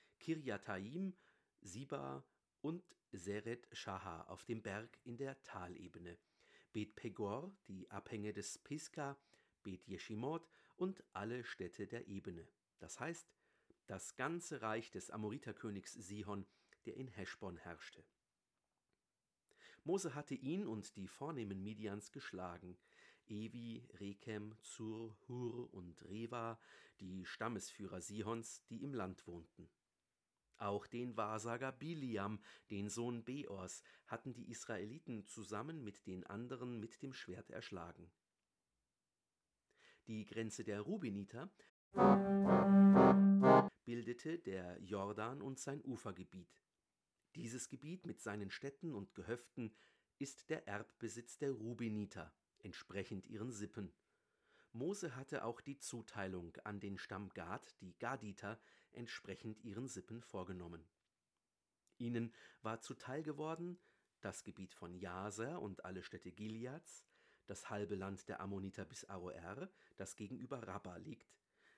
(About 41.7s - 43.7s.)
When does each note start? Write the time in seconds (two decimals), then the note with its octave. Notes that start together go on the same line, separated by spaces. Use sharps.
41.97 D#2 C#3 F#3 G3 B3
42.45 F2 C3 D#3 F#3 G3
42.93 F2 C3 D#3 F#3
43.42 C3 D#3 G#3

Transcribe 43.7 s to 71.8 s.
bildete der Jordan und sein Ufergebiet. Dieses Gebiet mit seinen Städten und Gehöften ist der Erbbesitz der Rubiniter, entsprechend ihren Sippen. Mose hatte auch die Zuteilung an den Stamm Gad, die Gaditer, entsprechend ihren Sippen vorgenommen. Ihnen war zuteil geworden das Gebiet von Jaser und alle Städte Gileads, das halbe Land der Ammoniter bis Aroer, das gegenüber Rabba liegt,